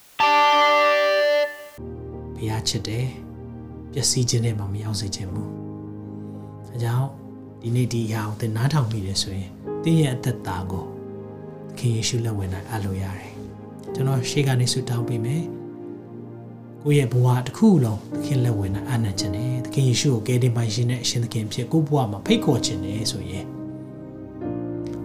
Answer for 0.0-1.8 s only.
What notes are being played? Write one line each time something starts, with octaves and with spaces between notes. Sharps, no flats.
G4 D5 A5